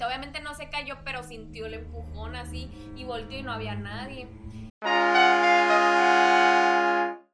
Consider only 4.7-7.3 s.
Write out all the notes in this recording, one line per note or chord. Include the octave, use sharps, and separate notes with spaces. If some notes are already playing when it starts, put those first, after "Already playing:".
G#3 C#4 F4 A#5
F#5
F5
D#5
F#5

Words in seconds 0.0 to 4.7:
Obviamente no se cayó, pero sintió el empujón así y volteó y no había nadie.